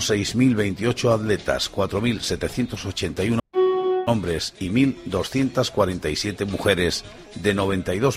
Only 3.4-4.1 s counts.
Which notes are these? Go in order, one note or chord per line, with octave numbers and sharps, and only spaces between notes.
F#4